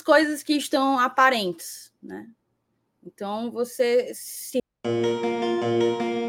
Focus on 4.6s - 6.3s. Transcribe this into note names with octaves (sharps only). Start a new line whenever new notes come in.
A#2
A#4
A#3
F4
A#2
A#4
A#3